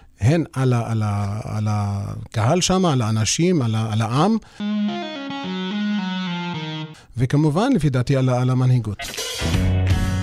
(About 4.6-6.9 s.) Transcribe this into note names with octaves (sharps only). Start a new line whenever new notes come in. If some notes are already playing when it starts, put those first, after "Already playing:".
Already playing: G#3
F4
D#4
C#4
C#4
F#3
G#3
F#3
F3
D#3